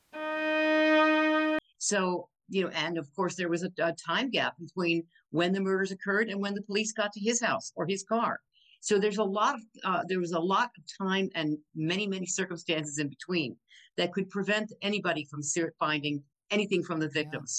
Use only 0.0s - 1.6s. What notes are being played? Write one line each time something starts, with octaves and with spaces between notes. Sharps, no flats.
D#4